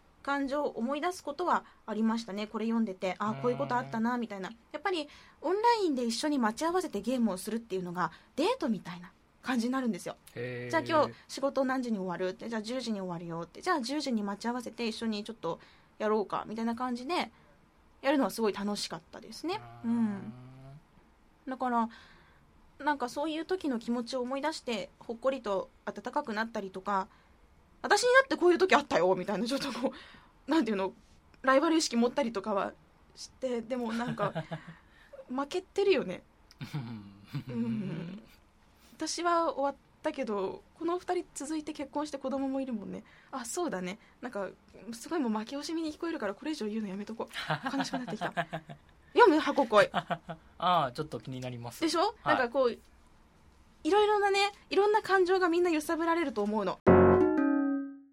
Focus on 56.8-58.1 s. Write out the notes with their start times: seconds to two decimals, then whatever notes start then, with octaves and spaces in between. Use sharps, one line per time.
56.87 F#1 F#2 F3 F#4
57.21 D#4
57.38 C#4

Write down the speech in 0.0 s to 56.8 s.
感情を思い出すことはありましたね。これ読んでてああこういうことあったなみたいな。やっぱりオンラインで一緒に待ち合わせてゲームをするっていうのがデートみたいな感じになるんですよ。じゃあ今日仕事何時に終わる？ってじゃあ10時に終わるよって。じゃあ10時に待ち合わせて一緒にちょっと やろうかみたいな感じでやるのはすごい楽しかったですね。うんだからなんかそういう時の気持ちを思い出してほっこりと温かくなったりとか私にだってこういう時あったよみたいなちょっとこう なんていうのライバル意識持ったりとかはしてでもなんか負けてるよね。うん。私は終わったけどこの2人続いて結婚して子供もいるもんね。あそうだね。なんかすごいもう負け惜しみに聞こえるからこれ以上言うのやめとこう。悲しくなってきた読む箱恋 ああちょっと気になります。でしょ、はい。なんかこういろいろなねいろんな感情がみんな揺さぶられると思うの。